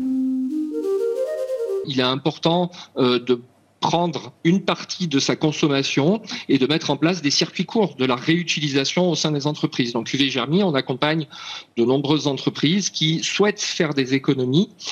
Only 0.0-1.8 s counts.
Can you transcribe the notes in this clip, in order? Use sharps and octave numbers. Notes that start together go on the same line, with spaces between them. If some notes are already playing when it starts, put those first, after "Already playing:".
Already playing: C4
D#4
A#4
G4
A#4
C5
D#5
C5
C5
A#4
G4